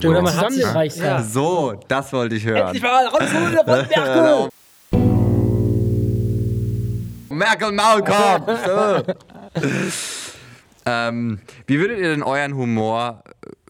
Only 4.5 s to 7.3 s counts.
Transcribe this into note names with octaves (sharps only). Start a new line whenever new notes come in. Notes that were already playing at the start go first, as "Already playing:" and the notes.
A#1 G2 B3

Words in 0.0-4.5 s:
Oder so. man Zusammen den Reichstag. Ja. So, das wollte ich hören. Endlich mal rausholen von Merkel!